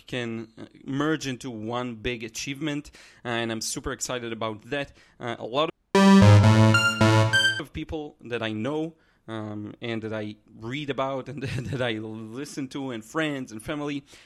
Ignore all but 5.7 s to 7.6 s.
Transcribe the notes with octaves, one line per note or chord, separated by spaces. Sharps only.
G3
G#2
A2
F6
A2
G6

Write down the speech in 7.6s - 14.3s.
of people that I know um, and that I read about and that I listen to, and friends and family